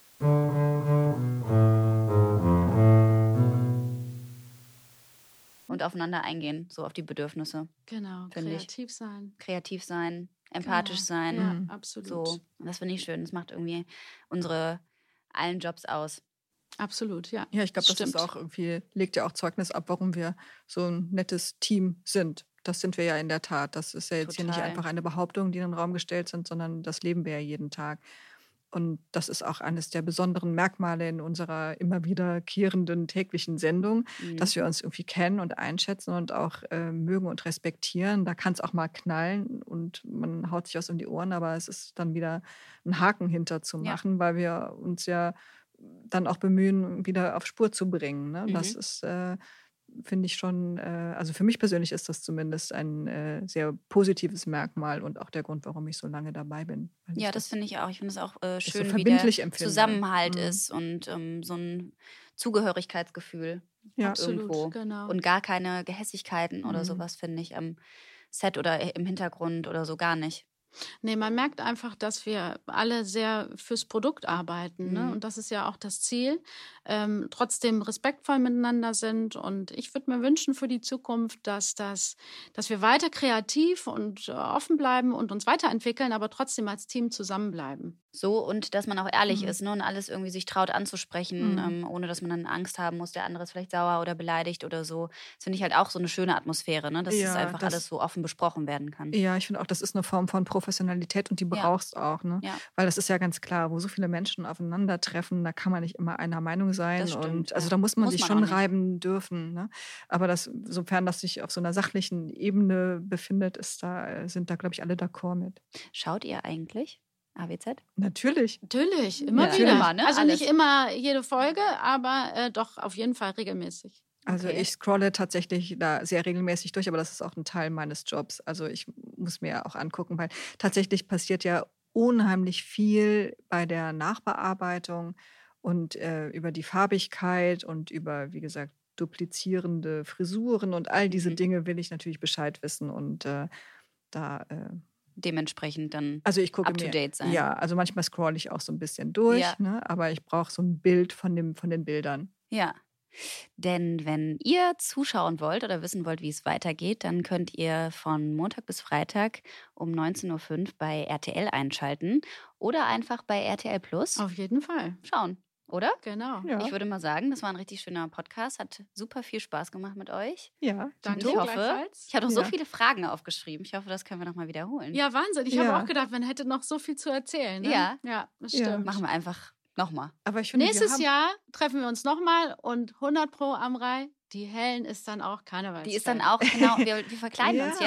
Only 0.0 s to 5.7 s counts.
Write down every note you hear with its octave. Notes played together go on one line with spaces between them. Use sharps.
D3
D3
D3
B2
A2
G#2
F2
A2
B2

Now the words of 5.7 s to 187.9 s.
und aufeinander eingehen, so auf die Bedürfnisse. genau, finde ich. kreativ sein. Kreativ sein, empathisch genau. sein. Ja, Mhm. absolut. So. Und das finde ich schön. Das macht irgendwie unsere allen Jobs aus. Absolut, ja. Ja, ich glaube, das Stimmt. ist auch irgendwie, legt ja auch Zeugnis ab, warum wir so ein nettes Team sind. Das sind wir ja in der Tat. Das ist ja jetzt hier nicht Total. einfach eine Behauptung, die in den Raum gestellt sind, sondern das leben wir ja jeden Tag. Und das ist auch eines der besonderen Merkmale in unserer immer wiederkehrenden täglichen Sendung, Mhm. dass wir uns irgendwie kennen und einschätzen und auch äh, mögen und respektieren. Da kann es auch mal knallen und man haut sich was um die Ohren, aber es ist dann wieder ein Haken hinter zu Ja. machen, weil wir uns ja dann auch bemühen, wieder auf Spur zu bringen. Ne? Das Mhm. ist, äh, finde ich schon, äh, also für mich persönlich ist das zumindest ein äh, sehr positives Merkmal und auch der Grund, warum ich so lange dabei bin. Ja, das finde ich auch. Ich finde es auch äh, so schön, wie der empfinde. Zusammenhalt Mhm. ist und ähm, so ein Zugehörigkeitsgefühl Ja. Absolut, irgendwo. genau. Und gar keine Gehässigkeiten oder Mhm. sowas, finde ich, am Set oder im Hintergrund oder so gar nicht. Nee, man merkt einfach, dass wir alle sehr fürs Produkt arbeiten. Ne? Mhm. Und das ist ja auch das Ziel. Ähm, trotzdem respektvoll miteinander sind. Und ich würde mir wünschen für die Zukunft, dass das, dass wir weiter kreativ und äh, offen bleiben und uns weiterentwickeln, aber trotzdem als Team zusammenbleiben. So und dass man auch ehrlich Mhm. ist ne? und alles irgendwie sich traut anzusprechen, Mhm. ähm, ohne dass man dann Angst haben muss, der andere ist vielleicht sauer oder beleidigt oder so. Das finde ich halt auch so eine schöne Atmosphäre, ne? dass Ja, es einfach das- alles so offen besprochen werden kann. Ja, ich finde auch, das ist eine Form von Professionalität und die Ja. brauchst auch, ne? Ja. Weil das ist ja ganz klar, wo so viele Menschen aufeinandertreffen, da kann man nicht immer einer Meinung sein. Das stimmt, und also ja. da muss man Muss sich man schon reiben dürfen. Ne? Aber das, sofern das sich auf so einer sachlichen Ebene befindet, ist da, sind da, glaube ich, alle d'accord mit. Schaut ihr eigentlich AWZ? Natürlich. Natürlich, immer Ja. wieder. Immer, ne? Also Alles. nicht immer jede Folge, aber äh, doch auf jeden Fall regelmäßig. Also Okay. ich scrolle tatsächlich da sehr regelmäßig durch, aber das ist auch ein Teil meines Jobs. Also ich muss mir auch angucken, weil tatsächlich passiert ja unheimlich viel bei der Nachbearbeitung und äh, über die Farbigkeit und über, wie gesagt, duplizierende Frisuren und all diese Mhm. Dinge will ich natürlich Bescheid wissen und äh, da äh, Dementsprechend dann. also ich gucke Up to mir, date sein. ja, also manchmal scrolle ich auch so ein bisschen durch, Ja. ne, aber ich brauche so ein Bild von dem von den Bildern. Ja. Denn wenn ihr zuschauen wollt oder wissen wollt, wie es weitergeht, dann könnt ihr von Montag bis Freitag um 19.05 Uhr bei RTL einschalten oder einfach bei RTL Plus Auf jeden Fall. schauen, oder? Genau. Ja. Ich würde mal sagen, das war ein richtig schöner Podcast. Hat super viel Spaß gemacht mit euch. Ja, Danke ich hoffe, ich habe noch so Ja. viele Fragen aufgeschrieben. Ich hoffe, das können wir nochmal wiederholen. Ja, Wahnsinn. Ich Ja. habe auch gedacht, man hätte noch so viel zu erzählen. Ne? Ja. Ja, das Ja. stimmt. Machen wir einfach nochmal. aber ich finde, wir Nächstes haben, Jahr treffen wir uns nochmal und 100 Pro Amrei. Die Hellen ist dann auch Karneval. Die ist dann auch, genau, wir, wir verkleiden uns Ja.